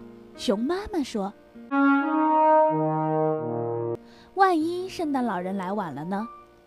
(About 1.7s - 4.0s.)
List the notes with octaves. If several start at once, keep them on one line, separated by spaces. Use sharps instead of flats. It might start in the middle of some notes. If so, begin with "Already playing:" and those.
Already playing: C#4
D#4
D#3
A#2